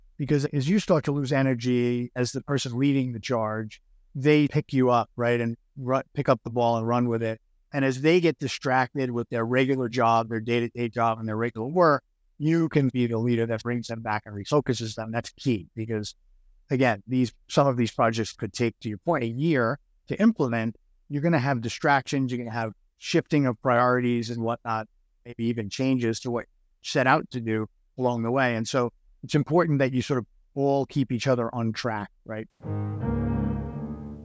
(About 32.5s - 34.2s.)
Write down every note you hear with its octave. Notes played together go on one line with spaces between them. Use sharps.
G#2 D#3
C#2 G#2 C#3 A#3
D2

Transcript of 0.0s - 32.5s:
Because as you start to lose energy as the person leading the charge, they pick you up, right? And run, pick up the ball and run with it. And as they get distracted with their regular job, their day to day job, and their regular work, you can be the leader that brings them back and refocuses them. That's key because, again, these some of these projects could take, to your point, a year to implement. You're going to have distractions. You're going to have shifting of priorities and whatnot, maybe even changes to what set out to do along the way. And so it's important that you sort of all keep each other on track, right?